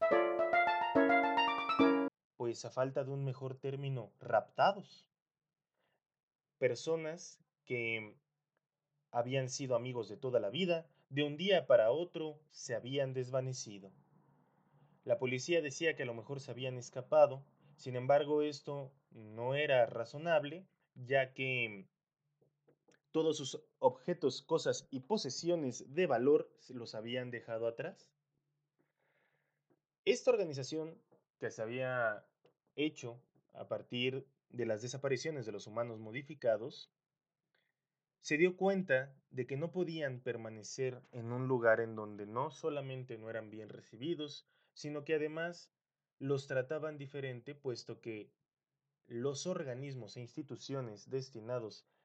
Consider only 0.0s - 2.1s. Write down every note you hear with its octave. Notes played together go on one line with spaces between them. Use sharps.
E5
F4 A4 C#5 D5
E5
F5
A5
A#5
C#4 E4 A#4 C#5 E5
F5
A5
A#5
D6
D6
E6
C#4 E4 A#4 C#5 D6